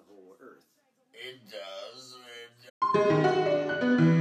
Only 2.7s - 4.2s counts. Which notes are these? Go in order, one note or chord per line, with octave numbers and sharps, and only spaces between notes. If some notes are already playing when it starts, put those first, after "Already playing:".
C6
G#3
D#3
F#4
D4
F#6
B3
E3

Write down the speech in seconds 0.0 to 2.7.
whole Earth. It does, and